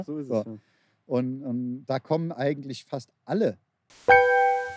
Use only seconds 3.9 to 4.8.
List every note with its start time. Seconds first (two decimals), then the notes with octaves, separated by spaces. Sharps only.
4.08 B4 G5 G6 C#7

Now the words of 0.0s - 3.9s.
so ist So. es. Ja. Und, ähm, da kommen eigentlich fast alle